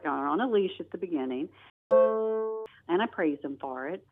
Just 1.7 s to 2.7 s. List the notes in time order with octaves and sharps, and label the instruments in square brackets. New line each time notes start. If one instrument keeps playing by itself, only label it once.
[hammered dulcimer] A3 [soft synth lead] C5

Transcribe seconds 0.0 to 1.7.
They're on a leash at the beginning,